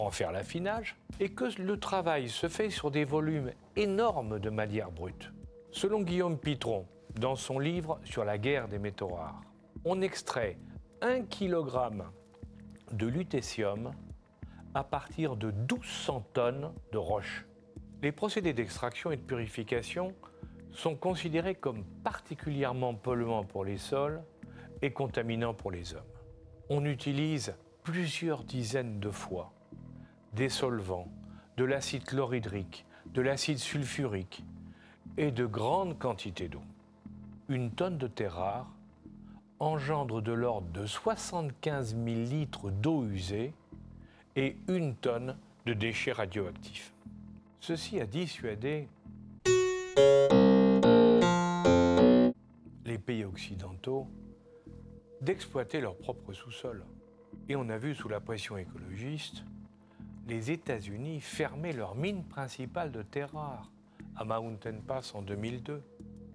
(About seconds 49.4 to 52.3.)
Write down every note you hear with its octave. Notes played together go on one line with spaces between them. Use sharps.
F#4
C#3
C2
A#1
F3
F2
B1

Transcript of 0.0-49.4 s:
en faire l'affinage et que le travail se fait sur des volumes énormes de matière brute. Selon Guillaume Pitron, dans son livre sur la guerre des métaux rares, on extrait 1 kg de lutécium à partir de 1200 tonnes de roches. Les procédés d'extraction et de purification sont considérés comme particulièrement polluants pour les sols et contaminants pour les hommes. On utilise plusieurs dizaines de fois des solvants, de l'acide chlorhydrique, de l'acide sulfurique et de grandes quantités d'eau. Une tonne de terre rare engendre de l'ordre de 75 000 litres d'eau usée et une tonne de déchets radioactifs. Ceci a dissuadé